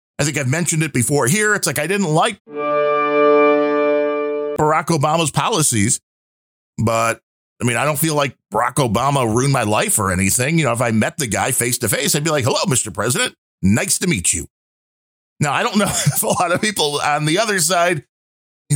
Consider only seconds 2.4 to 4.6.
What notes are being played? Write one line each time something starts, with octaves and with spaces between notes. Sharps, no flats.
D3 A4 D5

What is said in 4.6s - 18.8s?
Barack Obama's policies, but I mean, I don't feel like Barack Obama ruined my life or anything. You know, if I met the guy face to face, I'd be like, hello, Mr. President. Nice to meet you. Now, I don't know if a lot of people on the other side, you